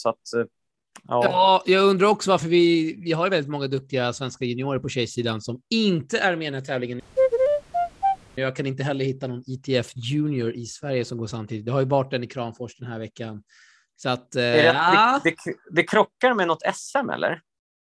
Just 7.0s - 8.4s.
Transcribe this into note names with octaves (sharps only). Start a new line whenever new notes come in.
C5
A#4
C5
D5
F5
G5